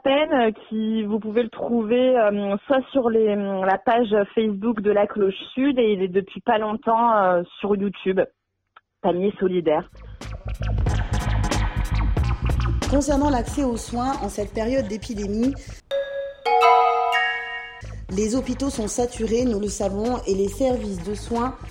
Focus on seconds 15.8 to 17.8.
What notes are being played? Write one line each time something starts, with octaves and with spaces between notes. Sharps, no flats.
C#5
A#4 F#5 G#5
F5 F#5 B5 D#6 E6 E7
G#6 A#6 C#7 F7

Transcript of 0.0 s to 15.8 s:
peine, qui vous pouvez le trouver soit sur les, la page Facebook de la Cloche Sud et il est depuis pas longtemps sur YouTube. Panier solidaire. Concernant l'accès aux soins en cette période d'épidémie,